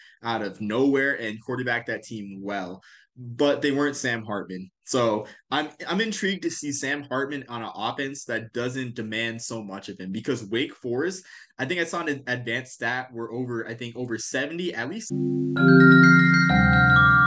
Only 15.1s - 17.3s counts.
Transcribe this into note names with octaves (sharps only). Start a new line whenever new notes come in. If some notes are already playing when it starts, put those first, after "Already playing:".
Already playing: D3 G3 C4 F4
D3 F3 C4 G4 F6
G6
F6 A#6
F6 A#6
G6 C7
F6 A#6
G6 C7
D2 C3 G3 F6
F6
F6
D6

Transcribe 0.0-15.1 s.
out of nowhere and quarterbacked that team well but they weren't Sam Hartman. So I'm I'm intrigued to see Sam Hartman on an offense that doesn't demand so much of him because Wake Forest, I think I saw an advanced stat where over I think over 70, at least